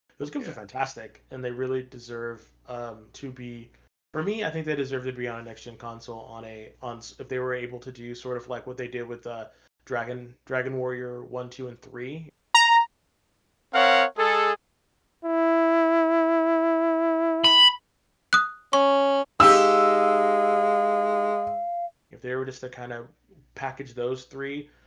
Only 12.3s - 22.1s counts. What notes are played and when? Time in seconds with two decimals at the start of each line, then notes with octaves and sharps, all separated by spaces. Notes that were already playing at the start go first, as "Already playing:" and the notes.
12.54 A#5
13.74 C4 A#4 C#5 F5 F#5
14.18 G#3 G#4 A4
15.25 E4
17.44 B5
18.33 D#6 F#6
18.73 C#4 C#6
19.40 G#3 D#4 G4 F5 E6